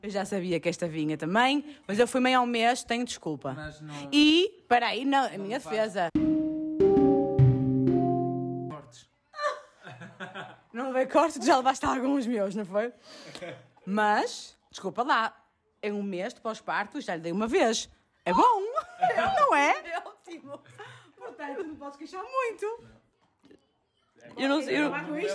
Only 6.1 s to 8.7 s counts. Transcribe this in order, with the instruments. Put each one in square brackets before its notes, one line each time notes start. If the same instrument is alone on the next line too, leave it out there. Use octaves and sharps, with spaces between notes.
[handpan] D#4
G4
C#4
C3
F4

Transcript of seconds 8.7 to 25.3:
cortes. Não levei corte, já levaste alguns meus, não foi? Mas, desculpa lá, em um mês de pós-parto já lhe dei uma vez. É bom, não é? É ótimo. Portanto, não podes queixar muito. Eu não, sei- eu não,